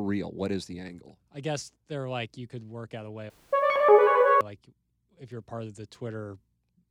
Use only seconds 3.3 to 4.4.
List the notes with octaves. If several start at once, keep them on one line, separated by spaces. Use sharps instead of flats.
C#5
D5
C#6
C#5
D5
G#4
B4
C#5
B4
C#5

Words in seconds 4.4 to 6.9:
like if you're part of the Twitter